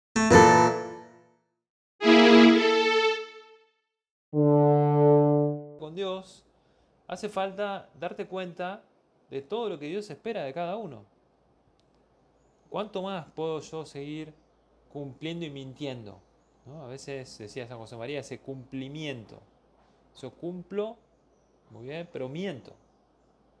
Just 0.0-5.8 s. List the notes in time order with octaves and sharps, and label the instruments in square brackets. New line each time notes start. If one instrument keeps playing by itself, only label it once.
[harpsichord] A3
[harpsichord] A#2 E3 D5 [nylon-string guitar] A4 B4
[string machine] A#3 E4 G#4
A4
[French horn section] D3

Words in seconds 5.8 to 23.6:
con Dios, hace falta darte cuenta de todo lo que Dios espera de cada uno. ¿Cuánto más puedo yo seguir cumpliendo y mintiendo? A veces decía San José María ese cumplimiento. Yo cumplo, muy bien, pero miento.